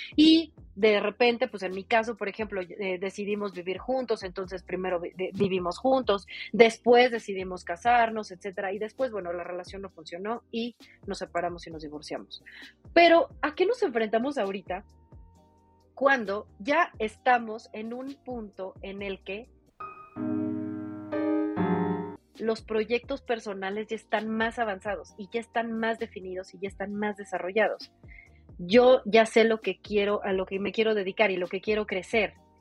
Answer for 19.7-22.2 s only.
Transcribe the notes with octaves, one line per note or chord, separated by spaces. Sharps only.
D#6
G#2 B2
D#4 G#4 D5
G2 F3 F#3 G#3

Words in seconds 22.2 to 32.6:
los proyectos personales ya están más avanzados y ya están más definidos y ya están más desarrollados. yo ya sé lo que quiero, a lo que me quiero dedicar y lo que quiero crecer,